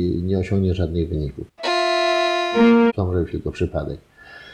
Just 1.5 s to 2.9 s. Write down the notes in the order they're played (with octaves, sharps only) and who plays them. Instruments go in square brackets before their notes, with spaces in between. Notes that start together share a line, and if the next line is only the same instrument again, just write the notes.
[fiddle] F4 [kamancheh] E5
[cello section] A#3 [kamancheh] A#4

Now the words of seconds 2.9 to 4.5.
To może być tylko przypadek.